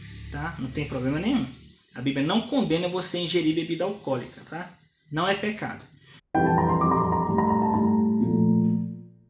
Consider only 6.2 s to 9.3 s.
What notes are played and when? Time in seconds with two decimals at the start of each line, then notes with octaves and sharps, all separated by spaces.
6.34 F2 E3 G3 G5
6.46 A5
6.58 A#5
6.69 C6
6.81 F2 E3 G3 D6
6.91 A#5
6.97 C6
7.12 A#5
7.27 A2 G3
7.38 A#5
7.50 A#5
7.62 A5
7.73 A2 G3 A#5
8.20 A#2 F3 A3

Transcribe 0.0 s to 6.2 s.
tá? Não tem problema nenhum. A Bíblia não condena você ingerir bebida alcoólica, tá? Não é pecado.